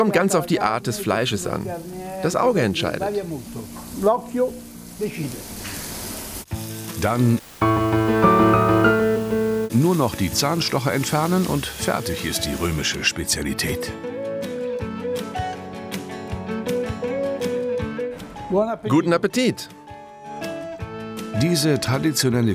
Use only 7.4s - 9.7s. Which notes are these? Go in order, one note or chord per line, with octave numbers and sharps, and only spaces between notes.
A2 C#6
A2
A2
A3
F#3 D6
A2
A2 D#6
A2
A3 F6
A3
A3
A3